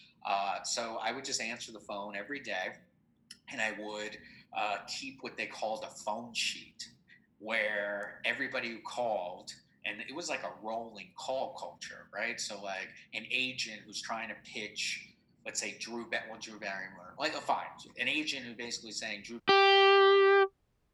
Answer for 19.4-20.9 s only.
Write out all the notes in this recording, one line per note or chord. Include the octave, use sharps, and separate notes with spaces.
G4